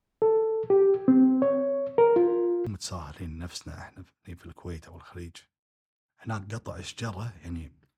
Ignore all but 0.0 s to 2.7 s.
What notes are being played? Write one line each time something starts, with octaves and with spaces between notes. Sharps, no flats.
A4
G4
C4
C#5
A#4
F4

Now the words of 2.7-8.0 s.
متساهلين نفسنا إحنا في الكويت أو الخليج. هناك قطع شجره يعني